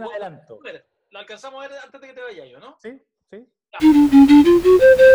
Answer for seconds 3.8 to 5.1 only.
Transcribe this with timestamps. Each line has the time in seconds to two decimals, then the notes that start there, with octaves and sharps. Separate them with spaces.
3.82 D#4
3.93 D4
4.11 C#4
4.28 D4
4.45 F4
4.64 F#4
4.80 C5
4.98 C5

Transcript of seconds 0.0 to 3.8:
un adelanto. Lo alcanzamos a ver antes de que te vaya yo, ¿no? Sí, sí.